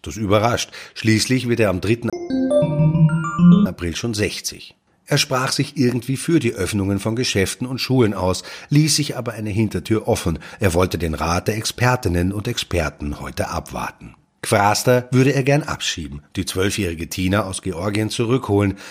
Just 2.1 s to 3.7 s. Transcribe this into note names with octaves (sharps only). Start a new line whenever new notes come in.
F4
C4
D5
D#3
D#3
E3
F6
D6
F3
G#3